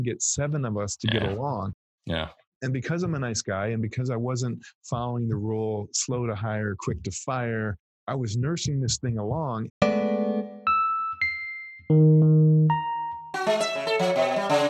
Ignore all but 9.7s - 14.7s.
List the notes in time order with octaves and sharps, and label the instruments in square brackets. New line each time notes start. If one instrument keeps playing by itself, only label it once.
[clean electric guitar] G#3 A3 B3 D5
[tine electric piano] E6
C7
D#3
D#3
A#5
[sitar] F#4
G#3
E5
C#3
A4
F3
B2
G3
C#3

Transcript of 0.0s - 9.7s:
get seven of us to get along Yeah. And because I'm a nice guy and because I wasn't following the rule slow to hire, quick to fire, I was nursing this thing along.